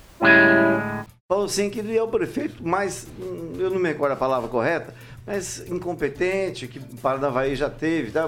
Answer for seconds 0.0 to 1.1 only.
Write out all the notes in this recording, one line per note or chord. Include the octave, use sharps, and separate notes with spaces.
A2 D3 G3 G#3 C#4 E4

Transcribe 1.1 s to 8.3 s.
falou assim que ele é o prefeito mais, eu não me recordo a palavra correta, mas incompetente, que Paranavaí já teve, tá?